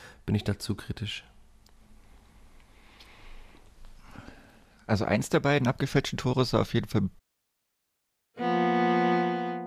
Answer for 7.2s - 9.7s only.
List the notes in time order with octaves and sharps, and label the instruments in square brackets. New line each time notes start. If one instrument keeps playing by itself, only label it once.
[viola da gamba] F3 A#3 B3